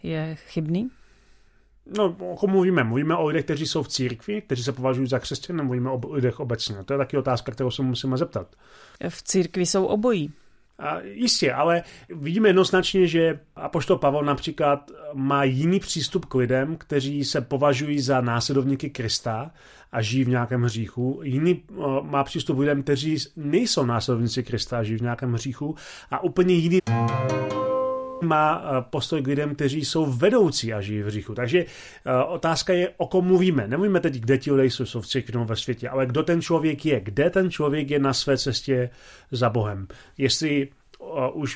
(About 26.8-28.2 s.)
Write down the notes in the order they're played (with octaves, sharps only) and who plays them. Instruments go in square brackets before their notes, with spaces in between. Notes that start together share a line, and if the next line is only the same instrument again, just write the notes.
[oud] A#2
C3
D#4
C4